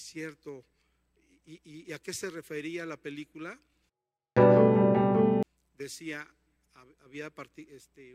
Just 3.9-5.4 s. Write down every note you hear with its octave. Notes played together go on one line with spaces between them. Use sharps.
B2 G3 B3 D4
A3
G3
G3
A3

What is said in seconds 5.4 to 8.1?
Decía, había este,